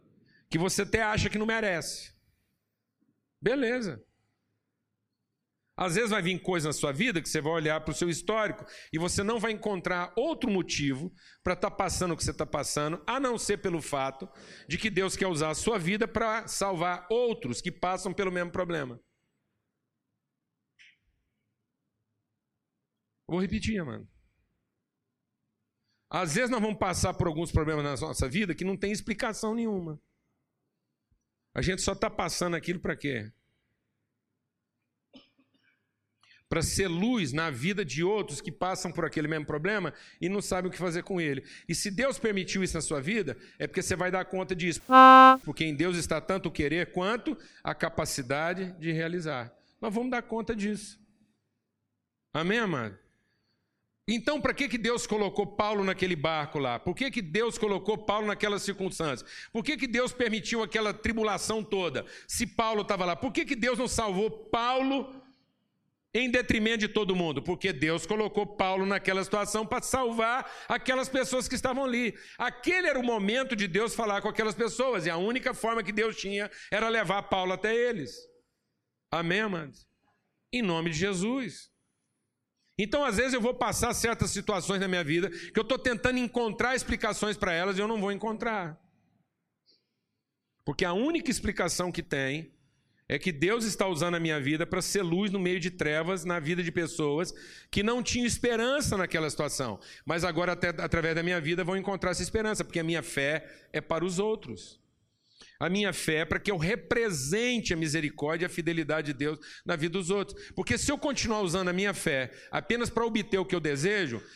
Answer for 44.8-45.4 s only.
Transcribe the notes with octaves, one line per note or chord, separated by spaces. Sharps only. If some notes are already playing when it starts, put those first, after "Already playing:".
C4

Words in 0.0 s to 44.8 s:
que você até acha que não merece. Beleza. Às vezes vai vir coisa na sua vida que você vai olhar para o seu histórico e você não vai encontrar outro motivo para estar tá passando o que você está passando, a não ser pelo fato de que Deus quer usar a sua vida para salvar outros que passam pelo mesmo problema. Vou repetir, mano. Às vezes nós vamos passar por alguns problemas na nossa vida que não tem explicação nenhuma. A gente só está passando aquilo para quê? para ser luz na vida de outros que passam por aquele mesmo problema e não sabem o que fazer com ele. E se Deus permitiu isso na sua vida, é porque você vai dar conta disso,